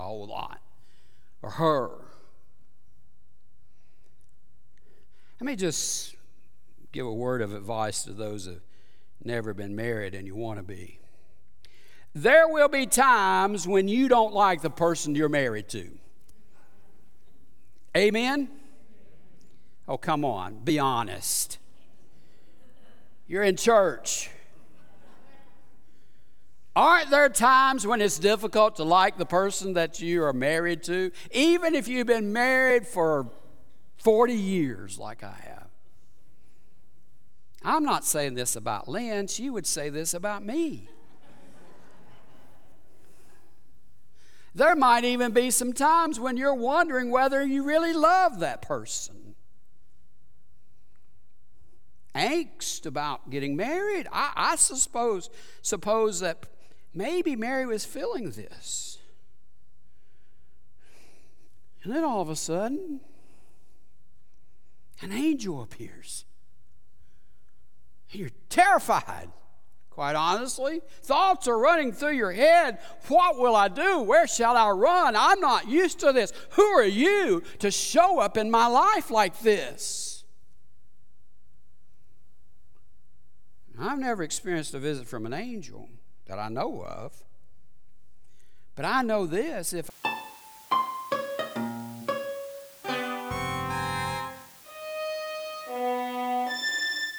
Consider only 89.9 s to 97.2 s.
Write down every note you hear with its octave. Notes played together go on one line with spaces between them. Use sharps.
A5
C6
C#5
D#5
A#2
C#5
B3 D4 G4
F1 G2 C4 C#6
G#5 A#5
D#5
B3
A6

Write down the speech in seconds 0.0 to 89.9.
a whole lot or her? Let me just give a word of advice to those have never been married and you want to be. There will be times when you don't like the person you're married to. Amen? Oh, come on, be honest. You're in church. Aren't there times when it's difficult to like the person that you are married to, even if you've been married for 40 years, like I have? I'm not saying this about Lynn, she would say this about me. There might even be some times when you're wondering whether you really love that person angst about getting married. I, I suppose, suppose that maybe Mary was feeling this. And then all of a sudden, an angel appears. You're terrified, quite honestly. Thoughts are running through your head. What will I do? Where shall I run? I'm not used to this. Who are you to show up in my life like this? I've never experienced a visit from an angel that I know of. But I know this if